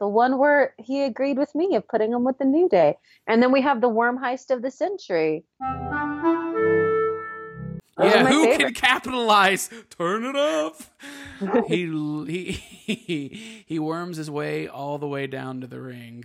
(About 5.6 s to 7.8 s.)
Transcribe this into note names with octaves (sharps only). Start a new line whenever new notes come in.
E2 C3 E3 C4
D4
E4
G2 E3 G3 A4
C2 C3 E3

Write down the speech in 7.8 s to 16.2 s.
Those yeah, who favorite. can capitalize? Turn it up. he, he he he worms his way all the way down to the ring.